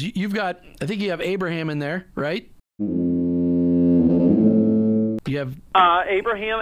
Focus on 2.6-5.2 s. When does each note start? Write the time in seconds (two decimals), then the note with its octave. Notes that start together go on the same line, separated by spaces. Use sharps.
2.80 G#2
2.88 F2
4.00 E2
4.09 F2
4.19 F2
4.28 G#2
4.37 A2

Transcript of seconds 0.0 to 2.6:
You've got, I think you have Abraham in there, right?